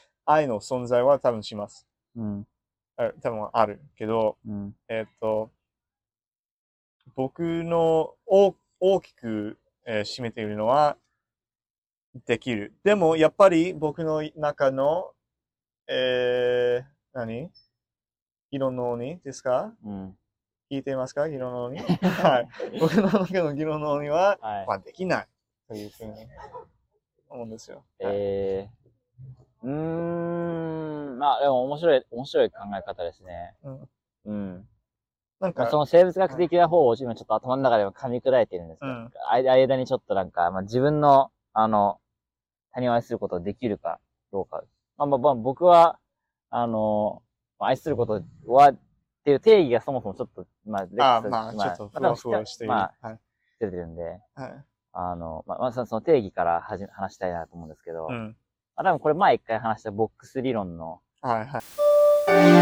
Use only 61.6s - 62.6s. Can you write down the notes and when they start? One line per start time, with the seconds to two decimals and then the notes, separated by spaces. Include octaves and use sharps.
61.78 D5
62.27 F3 D4 G4 D5 F#5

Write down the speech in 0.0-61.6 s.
愛の存在は多分します。うん。あ多分あるけど、うん。えっ、と、僕の大大きく、えー占めているのは、できる。でも、やっぱり僕の中の、えー、何？議論の鬼ですか？うん。聞いていますか？議論の鬼？はい。僕の中の議論の鬼は、はいま。あ、できない。というふうに思うんですよ。はいえー、うーん。まあ、でも面白い、面白い考え方ですね。うんうん。なんかまあ、そ、の生物学的な方を今ちょっと頭の中でも噛み砕いてるんですけど、うんあ間にちょっとなんか、まあ、自分の、あの、他人を愛することができるかどうか。まあ、まあ、まあ僕は、あの、愛することは、っていう定義がそもそもちょっと、まあ、レあックスまあ、ちょっとふまあわふわしている。まあ、はい。出てるんで、はい。あの、まあ、まあ、その定義からはじ話したいなと思うんですけど、うん。まあ、多分これ前一回話したボックス理論のはいはい。